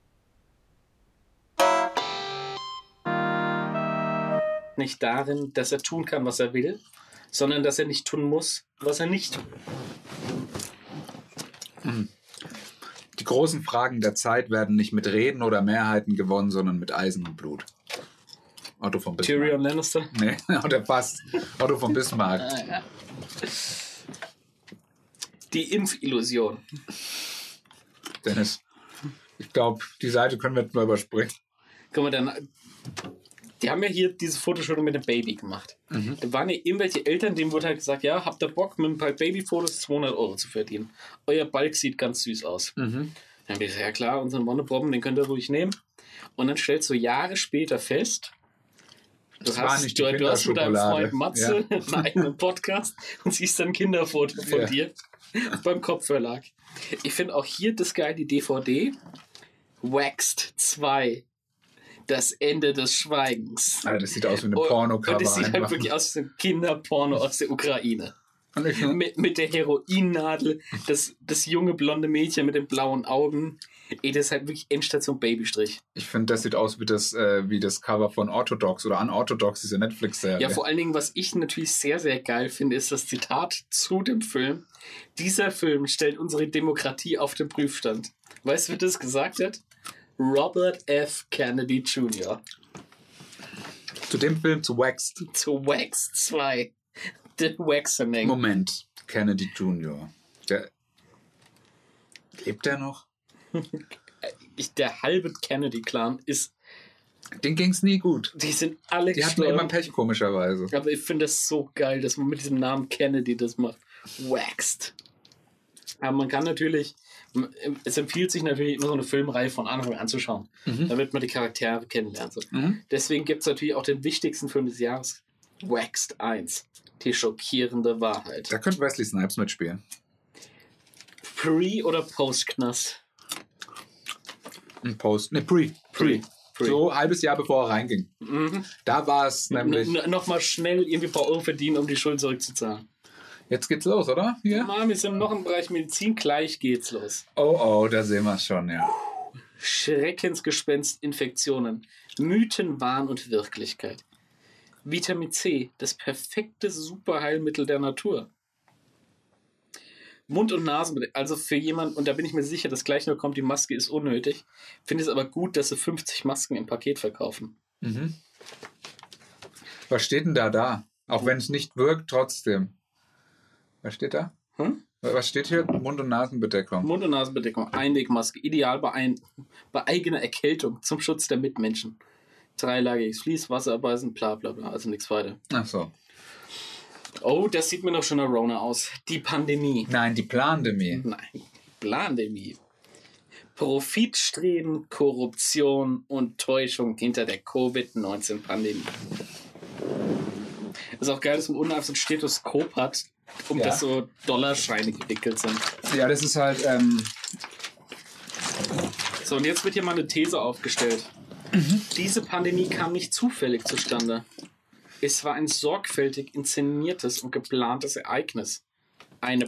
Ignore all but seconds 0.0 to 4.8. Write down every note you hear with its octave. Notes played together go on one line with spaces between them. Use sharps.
F#3 A#3 E4
G4 A4 F5 B5
C6
D#3 G3 A#3 F4
E5
D#5